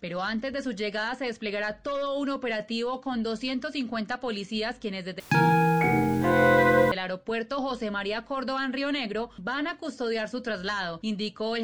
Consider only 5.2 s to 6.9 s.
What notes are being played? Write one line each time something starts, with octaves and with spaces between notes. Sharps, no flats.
E3 A#4 G#5
F1 F#5 C#7
F4 B4 C5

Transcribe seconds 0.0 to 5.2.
Pero antes de su llegada se desplegará todo un operativo con 250 policías quienes desde